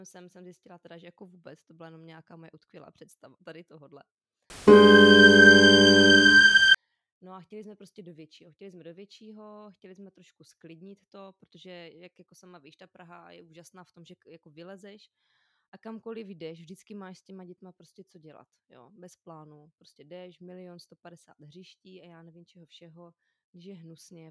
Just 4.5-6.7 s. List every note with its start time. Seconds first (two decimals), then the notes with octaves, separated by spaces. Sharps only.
4.68 G2 G#3 G6